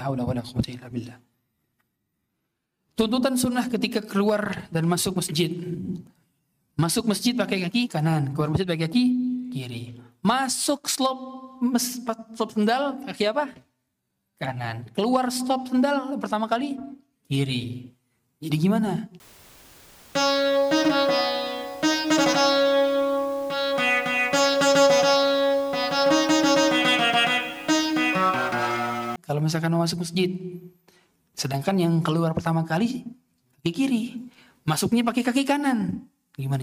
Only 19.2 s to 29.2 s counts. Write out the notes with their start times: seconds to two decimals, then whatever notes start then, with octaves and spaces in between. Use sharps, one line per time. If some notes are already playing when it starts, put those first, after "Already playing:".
20.15 C#4
20.71 D#4
20.85 D#4
20.90 C#4
21.09 B3
21.83 D#4
22.10 D#4
22.18 C#4
22.26 B3
22.34 C#4
23.50 C#4
23.78 B3
24.06 B3
24.33 C#4
24.61 C#4
24.75 C#4
24.90 B3
25.03 C#4
25.73 B3
25.91 C#4
26.06 C#4
26.10 D#4
26.29 D#4
26.43 C#4
26.56 D#4
26.71 B3
26.85 B3
26.99 A#3
27.13 A#3
27.27 B3
27.68 D#4
27.96 B3
28.15 F#3
28.34 B2
28.52 A#2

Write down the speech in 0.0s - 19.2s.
haula wala quwwata illa billah tuntutan sunnah ketika keluar dan masuk masjid masuk masjid pakai kaki kanan keluar masjid pakai kaki kiri masuk slop mes, slop sendal kaki apa kanan keluar stop sendal pertama kali kiri jadi gimana